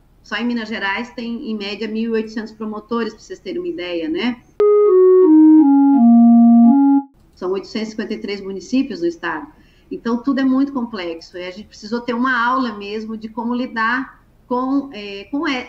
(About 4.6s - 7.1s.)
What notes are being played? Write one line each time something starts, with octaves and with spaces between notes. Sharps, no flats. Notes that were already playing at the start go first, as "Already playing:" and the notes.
Already playing: G#4
F#4
D#4
C#4
A#3
C#4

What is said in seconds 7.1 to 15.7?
São 853 municípios no estado. Então tudo é muito complexo. E a gente precisou ter uma aula mesmo de como lidar com é, com, é,